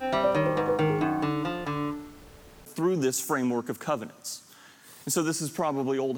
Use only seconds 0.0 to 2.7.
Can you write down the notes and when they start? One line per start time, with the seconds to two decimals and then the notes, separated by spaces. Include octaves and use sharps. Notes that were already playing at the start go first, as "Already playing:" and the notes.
Already playing: C4
0.12 G3 E5
0.24 D5
0.35 D#3 C#5
0.46 C5
0.57 G#2 B4
0.68 B4
0.79 D#3 A#4
0.90 G#4
1.01 F#2 D#4
1.22 D3
1.45 F3
1.66 D3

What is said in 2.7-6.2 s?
through this framework of covenants. And so this is probably old